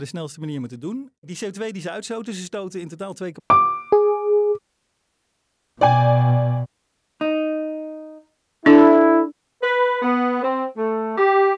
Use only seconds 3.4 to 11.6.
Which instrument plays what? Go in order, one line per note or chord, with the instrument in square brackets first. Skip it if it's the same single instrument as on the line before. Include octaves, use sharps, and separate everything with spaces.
[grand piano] D6
[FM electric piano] G#4
[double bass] B2 [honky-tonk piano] D5 G5 G#5
[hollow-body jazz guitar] D#4
[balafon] D4 [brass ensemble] E4 [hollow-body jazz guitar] A4 D5 A5
[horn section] B4
B3
C4
A3
G4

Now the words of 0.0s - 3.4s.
snelste manier om het te doen. Die CO2 die ze uitstoten, ze stoten in totaal